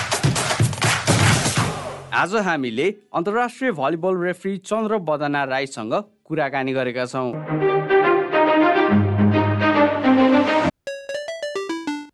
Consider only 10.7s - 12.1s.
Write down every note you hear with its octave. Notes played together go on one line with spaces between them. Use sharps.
C#5
C#5
D5
E5
D5
G4
E4
D4